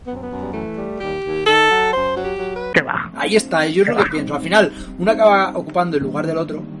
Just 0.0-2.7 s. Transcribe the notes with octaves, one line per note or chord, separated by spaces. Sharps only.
F#2 B3
C4
B3
F#2
G3
E3 A3
G3
D#2 G4
D#2
D#3 A4
F#3
F#2 C5
F#3
G4
F#3
B4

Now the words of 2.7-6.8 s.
Ahí está, yo es lo que pienso. Al final, uno acaba ocupando el lugar del otro,